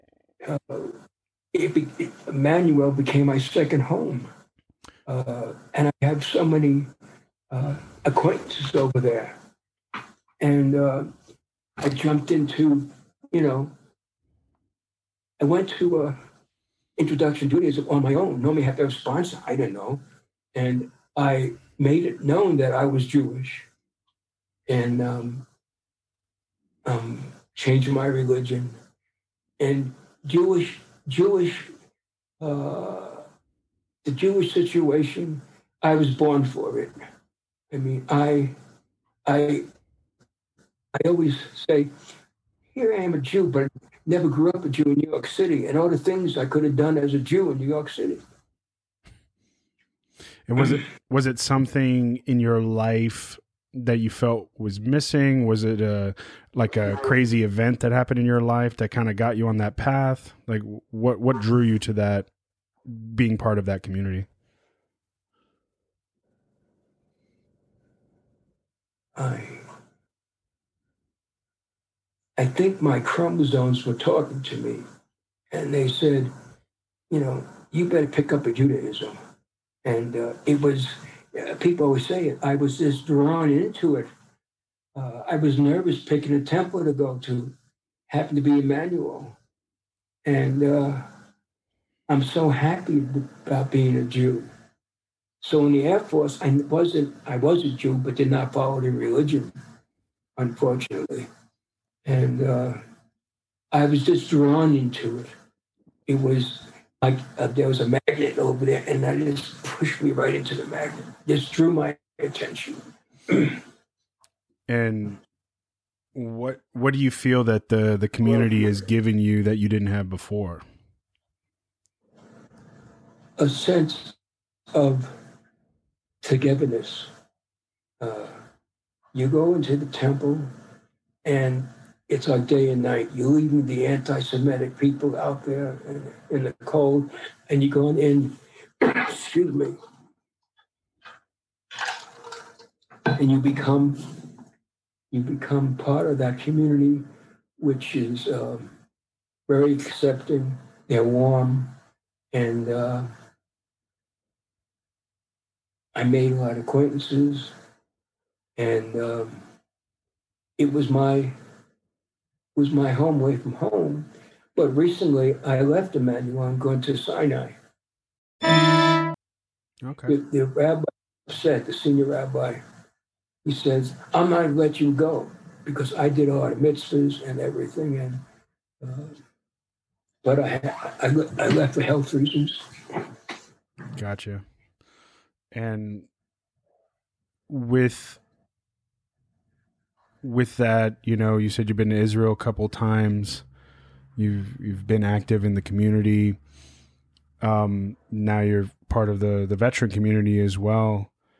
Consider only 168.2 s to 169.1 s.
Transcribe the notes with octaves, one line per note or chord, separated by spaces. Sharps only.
D#3 D4 E4 A6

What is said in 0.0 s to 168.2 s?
uh, it, it, Emanuel became my second home, uh, and I have so many uh, acquaintances over there. And uh, I jumped into, you know, I went to a introduction to Judaism on my own. Normally, I have to have a sponsor. I didn't know, and I made it known that I was Jewish, and um, um, changed my religion, and Jewish Jewish uh, the Jewish situation. I was born for it. I mean, I I I always say, here I am a Jew, but I never grew up a Jew in New York City, and all the things I could have done as a Jew in New York City. And was it was it something in your life that you felt was missing? Was it a like a crazy event that happened in your life that kind of got you on that path? Like what what drew you to that being part of that community? I I think my chromosomes were talking to me, and they said, you know, you better pick up a Judaism. And uh, it was, uh, people always say it, I was just drawn into it. Uh, I was nervous picking a temple to go to, happened to be Emanuel. And uh, I'm so happy about being a Jew. So in the Air Force, I wasn't, I was a Jew, but did not follow the religion, unfortunately. And uh, I was just drawn into it. It was like uh, there was a magnet over there, and that just pushed me right into the magnet. Just drew my attention. And what what do you feel that the the community has given you that you didn't have before? A sense of togetherness. Uh, you go into the temple, and it's like day and night. You're leaving the anti-Semitic people out there in, the cold, and you're going in. excuse me. And you become you become part of that community, which is um, very accepting. They're warm, and uh, I made a lot of acquaintances, and um, it was my was my home away from home. But recently, I left Emanuel. I'm going to Sinai.